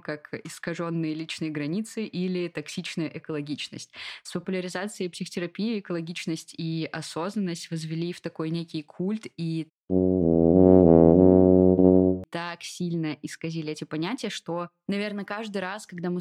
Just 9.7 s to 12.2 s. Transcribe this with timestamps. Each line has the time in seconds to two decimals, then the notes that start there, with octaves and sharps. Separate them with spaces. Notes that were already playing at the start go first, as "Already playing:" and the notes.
9.90 F#2
10.22 E2
10.53 F#2
10.85 E2
11.15 F#2
11.78 F#2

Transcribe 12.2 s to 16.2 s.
так сильно исказили эти понятия, что, наверное, каждый раз, когда мы